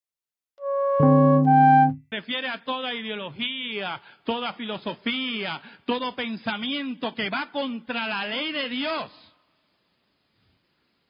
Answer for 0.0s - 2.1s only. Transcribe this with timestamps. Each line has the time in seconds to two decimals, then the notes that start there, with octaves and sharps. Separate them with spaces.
0.61 C#5
1.00 D3 C4
1.46 G5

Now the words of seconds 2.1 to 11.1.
refiere a toda ideología, toda filosofía, todo pensamiento que va contra la ley de Dios.